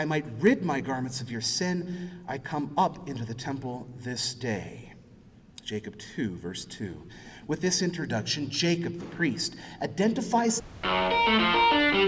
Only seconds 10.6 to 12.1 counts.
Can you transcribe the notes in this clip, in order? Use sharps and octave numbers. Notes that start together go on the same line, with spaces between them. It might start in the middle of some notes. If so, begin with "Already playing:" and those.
F#2
A#4
A3
F3
A#4
D4
G3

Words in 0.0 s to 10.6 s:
I might rid my garments of your sin, I come up into the temple this day. Jacob 2, verse 2. With this introduction, Jacob, the priest, identifies